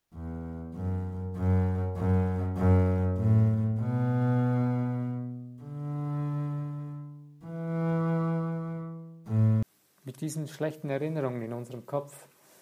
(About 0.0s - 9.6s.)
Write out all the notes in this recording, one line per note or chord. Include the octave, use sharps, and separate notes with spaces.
E2
F#2
F#2
F#2
F#2
A2
B2
D3
E3
A2